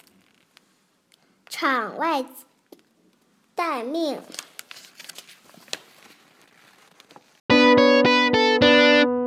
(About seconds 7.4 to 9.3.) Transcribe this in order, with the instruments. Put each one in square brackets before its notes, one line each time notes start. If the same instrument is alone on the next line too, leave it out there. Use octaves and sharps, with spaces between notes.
[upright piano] B3 D4 [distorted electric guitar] B4
[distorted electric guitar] C#5
B4
A4
[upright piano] B3 [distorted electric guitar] D4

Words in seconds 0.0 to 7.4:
场外待命。